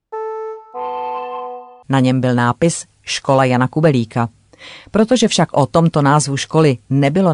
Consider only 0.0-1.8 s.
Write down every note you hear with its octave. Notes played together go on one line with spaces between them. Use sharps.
A4
B3 A5 C6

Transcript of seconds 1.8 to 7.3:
na něm byl nápis Škola Jana Kubelíka. Protože však o tomto názvu školy nebylo